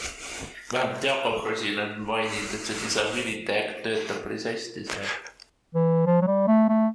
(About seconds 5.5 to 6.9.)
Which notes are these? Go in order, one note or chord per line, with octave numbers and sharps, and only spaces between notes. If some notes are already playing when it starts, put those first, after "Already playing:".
E3
F3
F#3
G3
A3
A3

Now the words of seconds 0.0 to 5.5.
vähemalt Jakob Rosin on maininud, et see disability töötab päris hästi seal